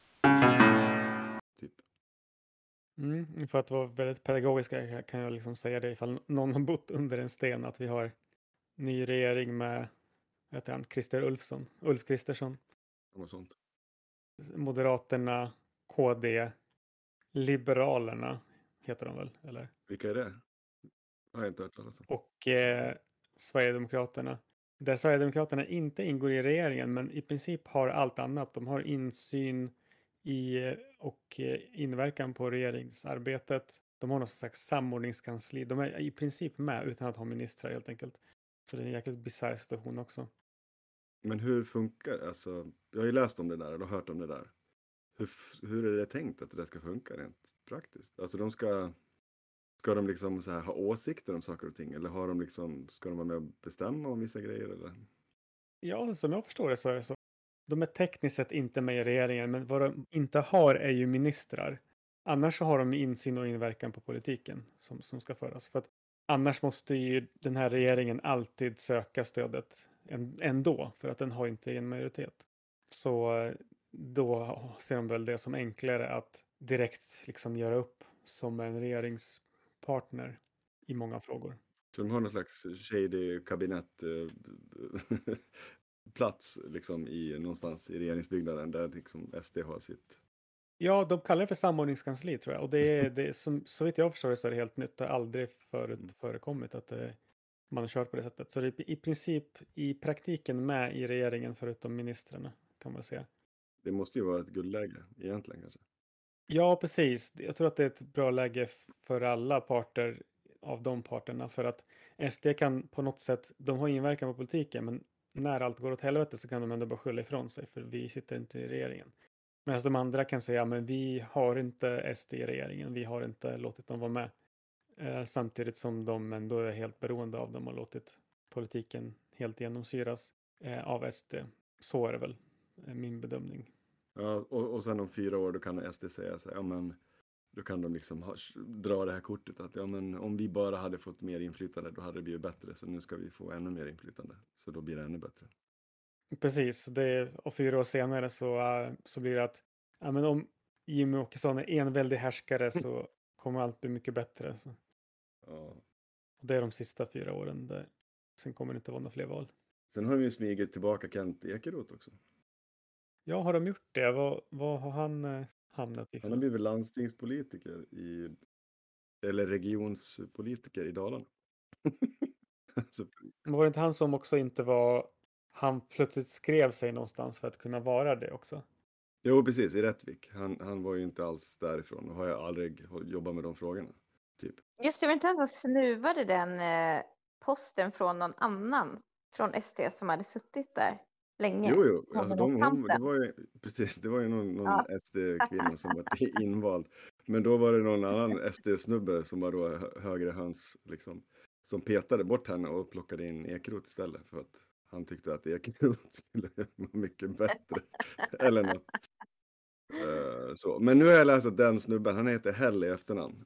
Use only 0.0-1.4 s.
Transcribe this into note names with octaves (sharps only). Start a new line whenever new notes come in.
C#3
B2
A2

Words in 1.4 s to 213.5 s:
Typ. Mm, för att vara väldigt pedagogiska kan jag liksom säga det ifall någon har bott under en sten att vi har ny regering med heter han, Christer Ulfsson, Ulf Kristersson, något sånt. Moderaterna, KD, Liberalerna heter de väl, eller? Vilka är det? Har jag inte hört talas om. Och eh, Sverigedemokraterna. Där Sverigedemokraterna inte ingår i regeringen men i princip har allt annat. De har insyn i och eh, inverkan på regeringsarbetet. De har något slags samordningskansli. De är i princip med utan att ha ministrar helt enkelt. Så det är en jäkligt bisarr situation också. Men hur funkar alltså? Jag har ju läst om det där eller hört om det där. Hur, hur är det tänkt att det där ska funka rent praktiskt? Alltså de ska Ska de liksom så här ha åsikter om saker och ting? Eller har de liksom, ska de vara med och bestämma om vissa grejer? Eller? Ja, som jag förstår det så är det så. De är tekniskt sett inte med i regeringen, men vad de inte har är ju ministrar. Annars så har de insyn och inverkan på politiken som, som ska föras. För att annars måste ju den här regeringen alltid söka stödet ändå, för att den har inte en majoritet. Så eh, då ser de väl det som enklare att direkt liksom göra upp som en regeringspartner i många frågor. Så de har någon slags shady kabinett. Eh, eh, plats liksom i, någonstans i regeringsbyggnaden där liksom SD har sitt. Ja, de kallar det för samordningskansli tror jag. Och det är, det är som, så vitt jag förstår det så är det helt nytt. Det har aldrig förut Mm. förekommit att det, man har kört på det sättet. Så det är i princip i praktiken med i regeringen förutom ministrarna kan man säga. Det måste ju vara ett guldläge egentligen kanske. Ja, precis. Jag tror att det är ett bra läge för alla parter av de parterna för att SD kan på något sätt, de har inverkan på politiken, men när allt går åt helvete så kan de ändå bara skylla ifrån sig för vi sitter inte i regeringen. Medan de andra kan säga, men vi har inte SD i regeringen, vi har inte låtit dem vara med. Eh, samtidigt som de ändå är helt beroende av dem och låtit politiken helt genomsyras eh, av SD. Så är det väl, eh, min bedömning. Ja, och, och sen om fyra år då kan SD säga så här, ja men då kan de liksom ha, dra det här kortet att ja men om vi bara hade fått mer inflytande då hade det blivit bättre så nu ska vi få ännu mer inflytande så då blir det ännu bättre. Precis, det, och fyra år senare så, äh, så blir det att ja, men om Jimmy Åkesson är en väldig härskare så kommer allt bli mycket bättre. Så. Ja. Och det är de sista fyra åren. Där. Sen kommer det inte vara några fler val. Sen har vi ju smugit tillbaka Kent Ekeroth också. Ja, har de gjort det? Vad, vad har han eh, hamnat i? Han har blivit landstingspolitiker i eller regionspolitiker i Dalarna. alltså, Var det inte han som också inte var... Han plötsligt skrev sig någonstans för att kunna vara det också? jo, precis, i Rättvik. Han, han var ju inte alls därifrån och har jag aldrig jobbat med de frågorna. Typ. Just det, var inte han som snuvade den eh, posten från någon annan från SD som hade suttit där länge? Jo, jo, alltså, de, hon, det var ju, precis, det var ju någon, någon Ja. SD-kvinna som var invald. Men då var det någon annan SD-snubbe som var då hö- högre höns, liksom, som petade bort henne och plockade in Ekeroth istället för att han tyckte att Ekeroth skulle vara mycket bättre. Eller något. Eh, så. Men nu har jag läst att den snubben, han heter Hell i efternamn.